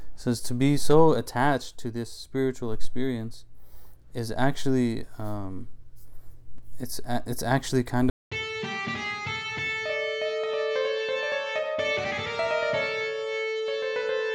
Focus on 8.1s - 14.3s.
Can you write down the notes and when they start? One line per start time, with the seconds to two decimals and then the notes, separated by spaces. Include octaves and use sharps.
8.32 A4
8.64 G4
8.88 G4
8.95 G#4
9.27 A4
9.58 A4
9.85 D#5
9.90 D5
10.22 D#5
10.43 D#5
10.53 D5
10.76 C5
10.85 C#5
11.09 C5
11.23 D5
11.32 C#5
11.56 D#5
11.79 A4 D5
11.98 F#4
12.05 G4
12.12 G#4
12.19 A4
12.27 A#4
12.39 E5
12.51 D#5
12.63 D5
12.74 A4 C#5
13.68 C#5
13.82 C5
13.96 B4
14.09 C5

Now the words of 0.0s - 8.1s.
says to be so attached to this spiritual experience is actually um, it's a, it's actually kind